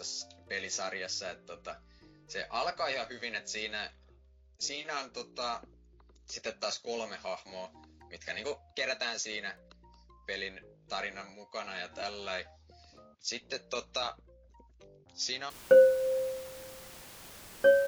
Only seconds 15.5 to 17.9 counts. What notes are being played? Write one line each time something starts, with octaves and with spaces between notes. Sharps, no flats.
C5
C#5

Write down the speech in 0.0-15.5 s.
tässä pelisarjassa, että tota, se alkaa ihan hyvin, että siinä, siinä on tota, sitten taas kolme hahmoa, mitkä niinku kerätään siinä pelin tarinan mukana ja tällä. Sitten tota, siinä